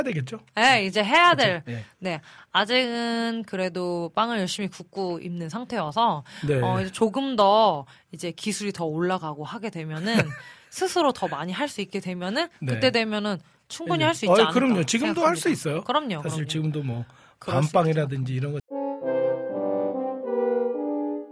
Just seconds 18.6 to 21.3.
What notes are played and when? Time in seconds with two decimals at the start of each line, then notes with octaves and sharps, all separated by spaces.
18.71 C#4 A4 C5
19.02 C3 E3 C5
19.50 G#2 B2 F#3 G3 B3 D4
19.93 C4
20.24 A#3 G4 B4
20.74 D4 G#4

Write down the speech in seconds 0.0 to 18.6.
되겠죠. 네, 이제 해야 될. 그렇죠? 예. 네. 아직은 그래도 빵을 열심히 굽고 있는 상태여서 네. 어, 이제 조금 더 이제 기술이 더 올라가고 하게 되면은 스스로 더 많이 할수 있게 되면은 네. 그때 되면은 충분히 예. 할수 있지 않을까. 그럼요. 지금도 할 수. 있어요. 그럼요. 사실 그럼요. 지금도 뭐 감빵이라든지 이런 거